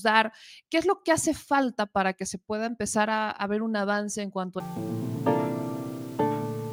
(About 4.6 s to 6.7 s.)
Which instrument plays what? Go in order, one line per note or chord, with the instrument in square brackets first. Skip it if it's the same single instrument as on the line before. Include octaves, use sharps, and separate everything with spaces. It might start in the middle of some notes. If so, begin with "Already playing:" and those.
Already playing: [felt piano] D3 F3 [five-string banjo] D4 G4
[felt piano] A2
A#2
C3
D3
[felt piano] C3 E3 [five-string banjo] G3 A#3 D4 F4 A4
[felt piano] A#2 D3 [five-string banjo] A3 D4 A4
[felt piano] A#2